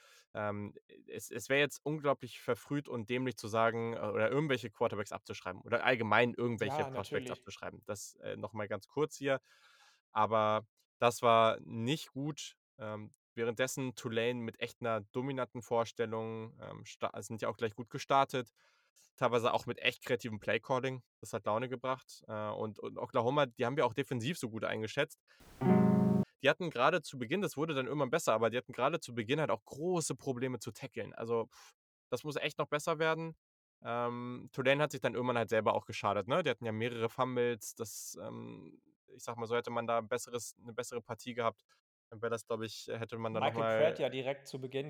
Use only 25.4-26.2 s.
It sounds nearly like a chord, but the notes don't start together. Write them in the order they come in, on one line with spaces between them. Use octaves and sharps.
C3 F#3 G#2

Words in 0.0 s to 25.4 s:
Ähm, es es wäre jetzt unglaublich verfrüht und dämlich zu sagen, äh, oder irgendwelche Quarterbacks abzuschreiben oder allgemein irgendwelche Ja, Prospects abzuschreiben. Das, äh, noch mal ganz kurz hier. Aber das war nicht gut. Ähm, währenddessen Tulane mit echt 'ner dominanten Vorstellung, ähm, sta sind ja auch gleich gut gestartet, teilweise auch mit echt kreativem Playcalling. Das hat Laune gebracht. Äh, und und Oklahoma, die haben wir auch defensiv so gut eingeschätzt.